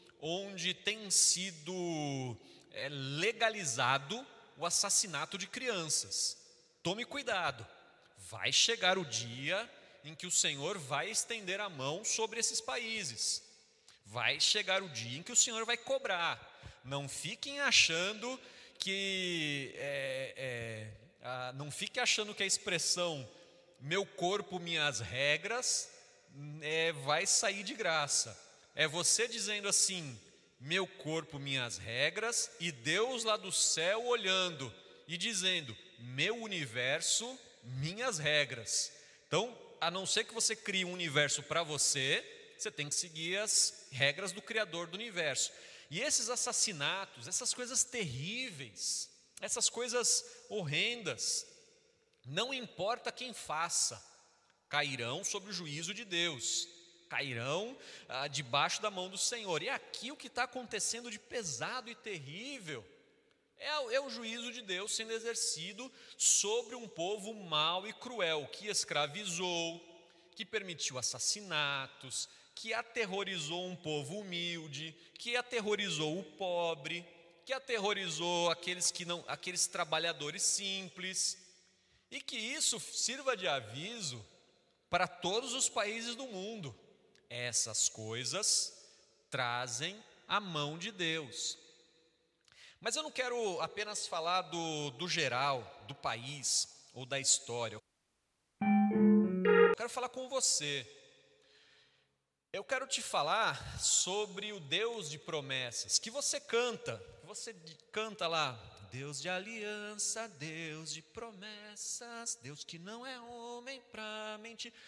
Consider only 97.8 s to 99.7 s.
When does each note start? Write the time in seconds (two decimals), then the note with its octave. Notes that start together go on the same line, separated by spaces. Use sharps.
98.61 G#3 G5
98.91 G#3 F4 A4
99.24 F#3
99.45 G#4 A#4